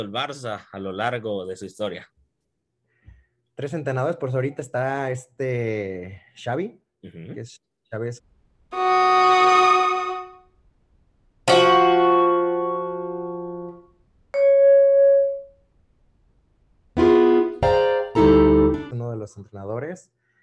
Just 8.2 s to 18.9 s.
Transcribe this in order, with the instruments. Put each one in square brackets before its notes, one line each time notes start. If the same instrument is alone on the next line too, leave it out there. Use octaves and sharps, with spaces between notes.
[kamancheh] F#4 D#6
[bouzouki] F3 F#4
[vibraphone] C#5
[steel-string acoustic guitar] B3 E4 F4 G#4
G#4 C5 D5 F5 G5 A#5
D2 G3 D#4 E4 A4 A#5
D4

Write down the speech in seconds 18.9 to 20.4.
uno de los entrenadores.